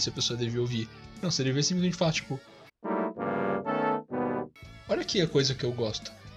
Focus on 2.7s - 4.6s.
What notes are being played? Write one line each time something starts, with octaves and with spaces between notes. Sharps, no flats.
F#3 G3 A3 A#3 D#4 E4
D2 G2 C#3 F3 G3 A#3
D#3 A3 B3 C#4 A4
D#2 G#2 B2 G3 B3